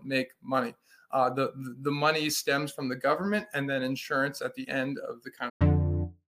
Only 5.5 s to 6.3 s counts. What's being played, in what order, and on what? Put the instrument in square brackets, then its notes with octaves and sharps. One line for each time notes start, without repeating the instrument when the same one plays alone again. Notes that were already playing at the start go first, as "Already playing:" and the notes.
[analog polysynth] F2 D3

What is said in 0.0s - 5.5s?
make money uh, the the money stems from the government and then insurance at the end of the kind